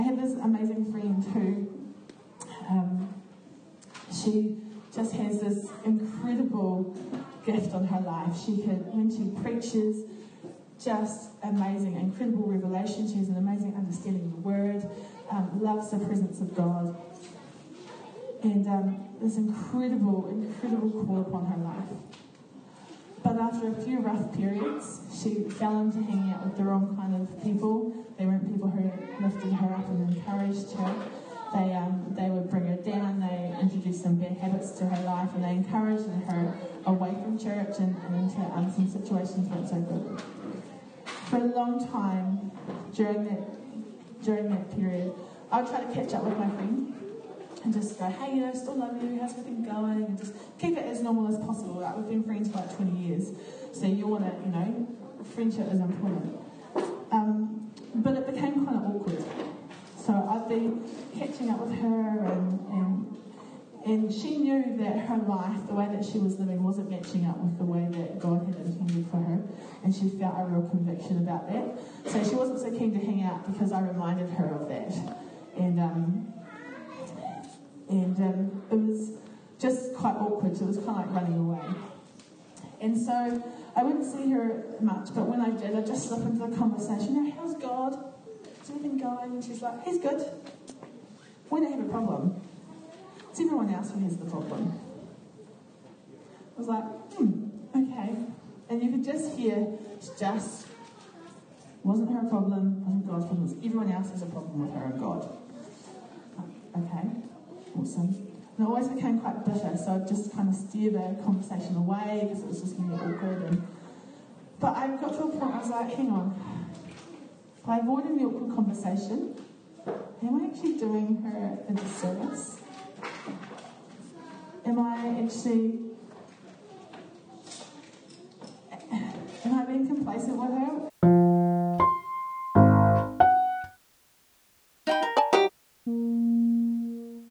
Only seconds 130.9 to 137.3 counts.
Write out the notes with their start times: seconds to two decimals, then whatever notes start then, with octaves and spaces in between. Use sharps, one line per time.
131.03 F3
131.80 C6
132.55 G#1
133.20 F#5
134.87 D#4 G5 B5
135.03 A#4
135.17 D5 G#5 A5
135.33 F#3 G3 D#4 G4
135.86 A#3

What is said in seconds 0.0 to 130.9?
I have this amazing friend who um, she just has this incredible gift on her life. She could, when she preaches, just amazing, incredible revelation. She has an amazing understanding of the word, um, loves the presence of God and um, this incredible, incredible call upon her life. But after a few rough periods, she fell into hanging out with the wrong kind of people. They weren't people who lifted her up and encouraged her. They, um, they would bring her down, they introduced some bad habits to her life, and they encouraged her away from church and, and into some situations where it's so good. For a long time during that during that period, I would try to catch up with my friend and just go, hey, you know, still love you, how's everything going? And just keep it as normal as possible. Like we've been friends for like 20 years, so you want to, you know, friendship is important. Um, but it became kind of awkward. So I'd be catching up with her and, and and she knew that her life, the way that she was living, wasn't matching up with the way that God had intended for her. And she felt a real conviction about that. So she wasn't so keen to hang out because I reminded her of that. And, um, and um, it was just quite awkward. So it was kind of like running away. And so I wouldn't see her much, but when I did, I just slip into the conversation. You know, how's God? Is everything going? And she's like, He's good. We don't have a problem. It's everyone else who has the problem. I was like, hmm, okay. And you could just hear it's just wasn't her problem, wasn't God's problem, was everyone else has a problem with her and God. Okay, And I always became quite bitter, so I'd just kind of steer the conversation away because it was just going to get awkward. And, but I got to a point where I was like, hang on. By avoiding the awkward conversation, am I actually doing her a disservice? Am I actually am I being complacent with her?